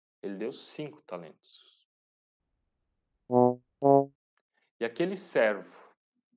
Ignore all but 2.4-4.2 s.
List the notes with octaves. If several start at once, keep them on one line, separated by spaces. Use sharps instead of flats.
B2
C#3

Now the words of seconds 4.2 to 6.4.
E aquele servo